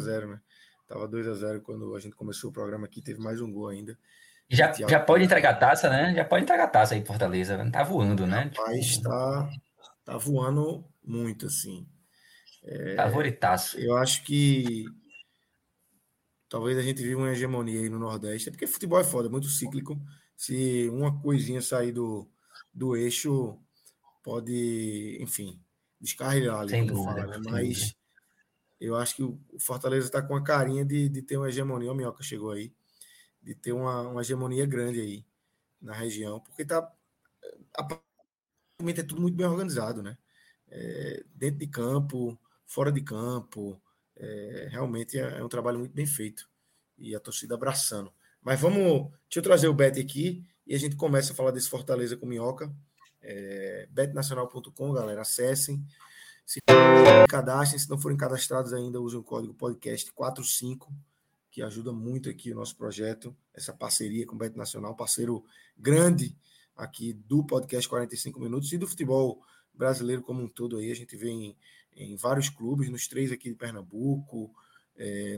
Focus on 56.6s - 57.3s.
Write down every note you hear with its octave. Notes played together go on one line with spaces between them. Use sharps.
C3 E3 C4
A2 F#3 C4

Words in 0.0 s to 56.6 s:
0 né? Tava 2 a 0 quando a gente começou o programa aqui, teve mais um gol ainda. Já, já pode entregar a taça, né? Já pode entregar a taça aí, Fortaleza. Tá voando, né? Rapaz, tá, tá voando muito, assim. É, Favoritaço. Eu acho que talvez a gente viva uma hegemonia aí no Nordeste, é porque futebol é foda, é muito cíclico. Se uma coisinha sair do, do eixo, pode, enfim, descarrilhar ali, sem dúvida, fala, né? Mas eu acho que o Fortaleza está com a carinha de, de ter uma hegemonia, o Minhoca chegou aí, de ter uma, uma hegemonia grande aí na região, porque tá. Aparentemente é tudo muito bem organizado, né? é, dentro de campo, fora de campo. É, realmente é, é, um trabalho muito bem feito. E a torcida abraçando. Mas vamos. Deixa eu trazer o Bet aqui e a gente começa a falar desse Fortaleza com Minhoca. É, betnacional.com, galera. Acessem, se